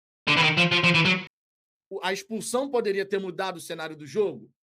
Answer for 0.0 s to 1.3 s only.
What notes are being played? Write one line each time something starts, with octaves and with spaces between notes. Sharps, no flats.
D3
E3
D#3
F3
F3
F3
E3
F#3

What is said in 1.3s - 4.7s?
A expulsão poderia ter mudado o cenário do jogo?